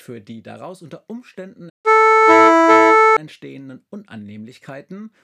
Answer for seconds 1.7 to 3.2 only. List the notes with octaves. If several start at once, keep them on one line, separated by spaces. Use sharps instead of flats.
A4
E4
A4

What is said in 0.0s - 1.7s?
für die daraus unter Umständen